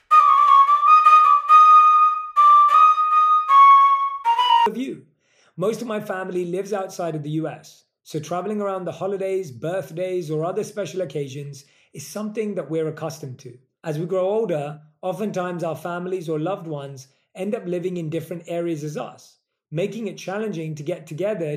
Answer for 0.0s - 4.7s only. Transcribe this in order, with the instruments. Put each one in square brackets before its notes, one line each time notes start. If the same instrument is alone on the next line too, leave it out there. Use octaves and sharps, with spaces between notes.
[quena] D#6
D6
C#6
D6
C#6
D6
D#6
D#6
D6
D#6
D6
D6
D#6
D#6
C#6
A#5
B5
A#5